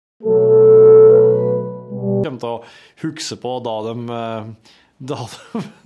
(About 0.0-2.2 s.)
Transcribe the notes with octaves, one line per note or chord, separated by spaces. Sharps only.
B2 F#3 A3 A4
B4
B2 G3